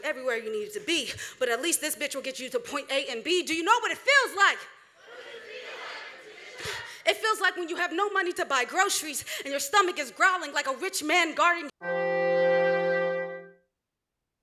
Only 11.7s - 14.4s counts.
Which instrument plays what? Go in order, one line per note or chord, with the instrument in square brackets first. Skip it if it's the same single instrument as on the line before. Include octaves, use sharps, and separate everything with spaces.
[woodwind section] F3 G4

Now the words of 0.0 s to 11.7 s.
everywhere you needed to be, but at least this bitch will get you to point A and B. Do you know what it feels like? It feels like when you have no money to buy groceries and your stomach is growling like a rich man guarding